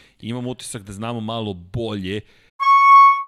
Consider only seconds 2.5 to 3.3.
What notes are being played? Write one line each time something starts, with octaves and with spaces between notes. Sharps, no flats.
C#6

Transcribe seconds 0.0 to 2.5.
imam utisak da znamo malo bolje